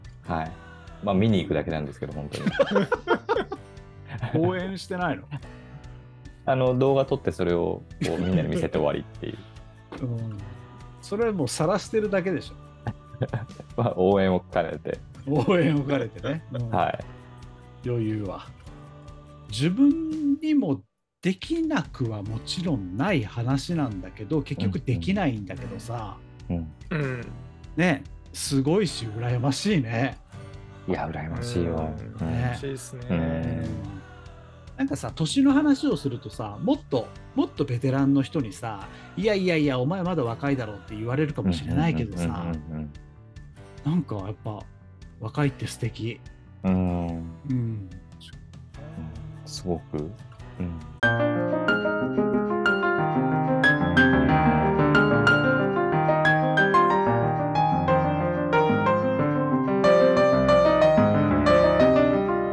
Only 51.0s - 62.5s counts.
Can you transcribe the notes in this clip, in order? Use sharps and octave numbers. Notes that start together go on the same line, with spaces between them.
A#2 G6
D4
F3
D#4
G#3 F6
D#4
C3
G#3
G#3
F4
G3 F6
F4
D#3
C3
D#3
C4
D3 G#6
F2
C3 G6
D2
D#3
A#3
G3
D3
G#3 F6
A#2
D3 F6
C4
G3
F4
D#3
D#4
D#3 G#6
C4
G3 G6
F4 C6
G3 A#5
A#2
D#3
D4
D#3 G#5
F2
D#3 C5
D4
F3
D4
D#3 A#4
G#2
F3 C5
C4
D3
C4
C3
G3
F3 D5
C4
C3 D5
C2
F3 D5
D#4
D#3 D#5
G#2
D3
D2
F3 D5
D#4
C3 D#5
D4
G3
F4